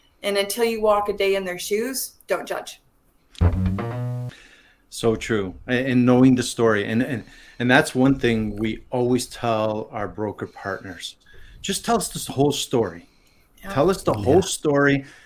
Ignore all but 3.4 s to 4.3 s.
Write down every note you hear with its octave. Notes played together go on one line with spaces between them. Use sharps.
E2
F#2
G2
A#2
B2